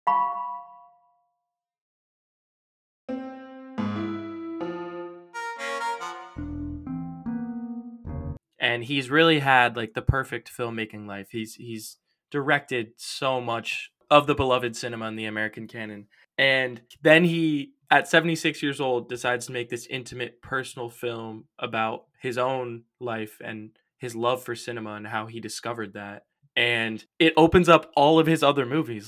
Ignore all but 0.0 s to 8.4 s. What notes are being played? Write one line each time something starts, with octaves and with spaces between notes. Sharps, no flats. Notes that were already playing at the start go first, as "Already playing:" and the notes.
F5 B5 C#6
C4
G#2
E4
F3
A#4
A#3 C#4
A#4
F3 F#5
E1 D4
E3 C4
A#3 B3
F1 D#2 C#3